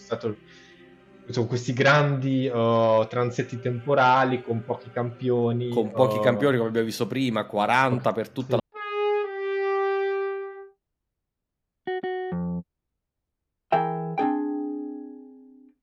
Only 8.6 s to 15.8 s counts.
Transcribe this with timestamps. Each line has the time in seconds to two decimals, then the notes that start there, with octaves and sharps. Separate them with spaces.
8.75 G#4
9.25 G4
11.87 F#4
12.04 F#4
12.32 F2
13.72 E3 G#4 A#4 E5 G5
14.18 C4 D4 G#4 G5